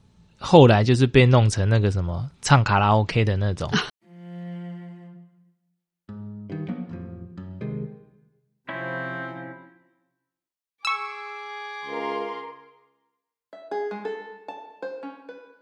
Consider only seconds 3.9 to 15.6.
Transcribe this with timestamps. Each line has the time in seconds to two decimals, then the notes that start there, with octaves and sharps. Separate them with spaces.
4.06 F3
6.09 G#2
6.50 G2 D#3
6.68 F3 F#3 A#3 B3
6.89 A1 F2 F3
7.38 F#2
7.61 C2 C3 D#3 G#3
8.69 C3 F3 C4 C#4 E4
10.85 G#4 C#6 D6 E6
11.85 C#2 A#4 C6
13.53 E5
13.71 G#4
13.91 G#3
14.05 A4
14.48 A5
14.82 C5
15.03 C#4
15.29 B4